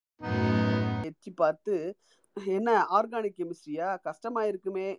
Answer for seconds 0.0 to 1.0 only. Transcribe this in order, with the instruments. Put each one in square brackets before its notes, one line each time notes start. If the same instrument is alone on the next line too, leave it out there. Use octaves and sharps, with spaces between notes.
[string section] F#2 A2 [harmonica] B3 D#4